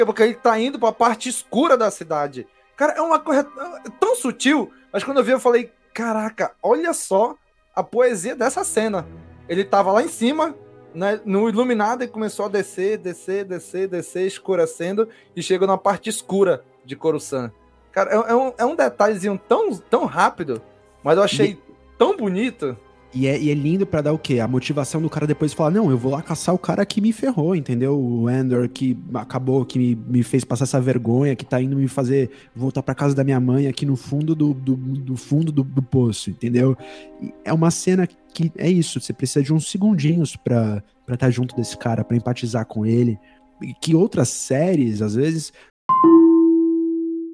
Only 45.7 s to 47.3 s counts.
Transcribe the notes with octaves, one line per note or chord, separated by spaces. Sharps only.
C6
E4